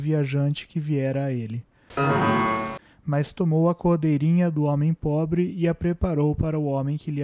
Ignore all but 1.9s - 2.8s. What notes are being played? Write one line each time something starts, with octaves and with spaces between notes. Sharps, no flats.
C#3
D#3
A2
F#3
A2